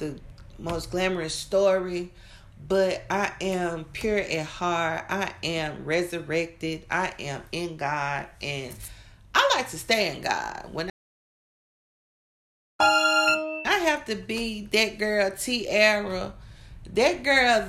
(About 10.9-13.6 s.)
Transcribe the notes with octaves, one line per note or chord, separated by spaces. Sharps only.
D#4 G#5 F6 D#7
E7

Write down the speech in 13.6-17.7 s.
I have to be that girl, Tiara, that girl